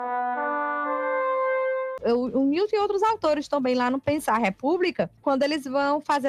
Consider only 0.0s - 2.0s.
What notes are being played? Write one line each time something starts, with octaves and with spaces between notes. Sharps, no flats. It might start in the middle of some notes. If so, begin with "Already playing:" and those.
Already playing: B3
D4
C5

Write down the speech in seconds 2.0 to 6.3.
O, o Newton e outros autores também lá no Pensar República, quando eles vão fazer